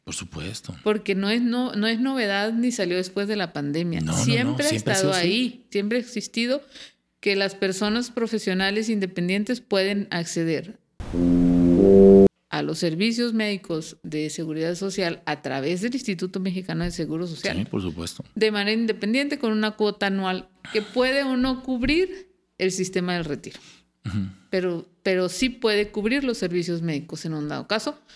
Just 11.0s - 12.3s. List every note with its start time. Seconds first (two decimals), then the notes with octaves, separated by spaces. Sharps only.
11.14 F2
11.78 G2